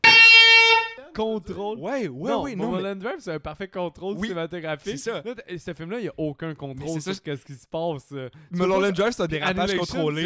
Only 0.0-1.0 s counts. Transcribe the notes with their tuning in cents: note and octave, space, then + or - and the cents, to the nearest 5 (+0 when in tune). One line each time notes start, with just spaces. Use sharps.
A#4 -40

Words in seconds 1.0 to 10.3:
contrôle. Ouais, ouais, non, oui, non, mais... Drive, c'est un parfait contrôle Oui, cinématographique. c'est ça. Là, t- ce film-là, il n'y a aucun contrôle Mais c'est sur ce qui se passe. euh. Mulholland Drive, c'est un dérapage contrôlé.